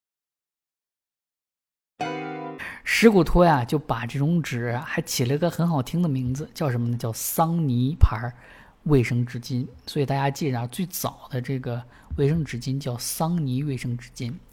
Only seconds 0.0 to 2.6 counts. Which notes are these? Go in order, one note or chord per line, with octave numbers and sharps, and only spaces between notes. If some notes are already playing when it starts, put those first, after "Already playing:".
D#3 C4 G4 B4 F5 F#5 D#7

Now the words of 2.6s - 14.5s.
史古托呀，就把这种纸还起了个很好听的名字，叫什么呢？叫桑尼牌卫生纸巾。所以大家记着，最早的这个卫生纸巾叫桑尼卫生纸巾